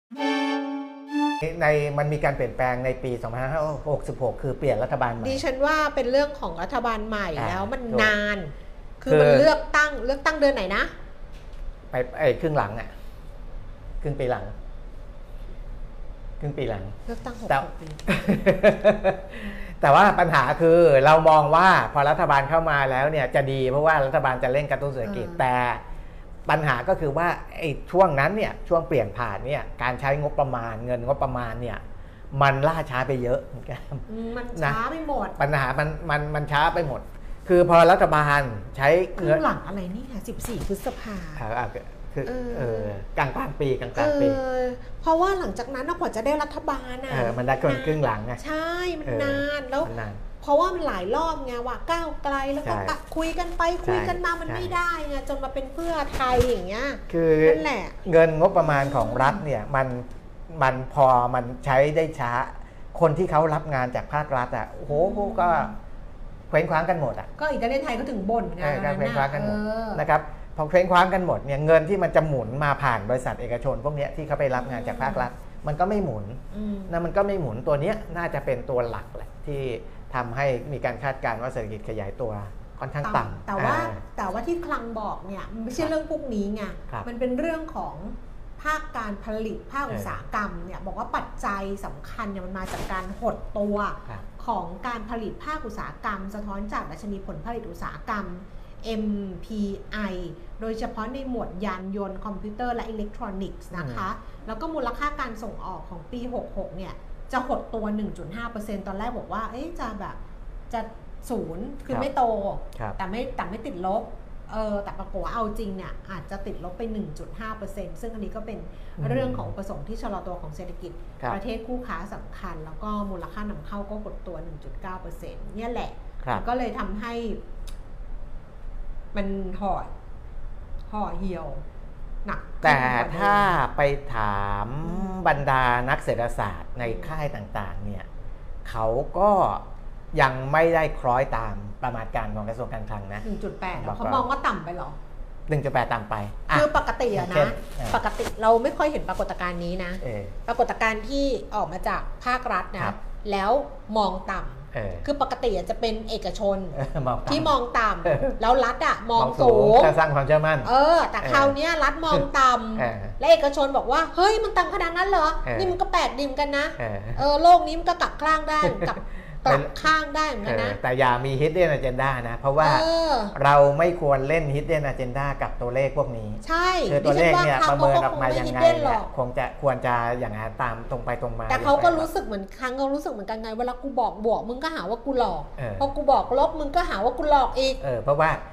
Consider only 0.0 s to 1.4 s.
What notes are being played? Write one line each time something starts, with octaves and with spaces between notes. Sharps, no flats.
A#3
C#4 D4 A4 C#5 G5
D4 A5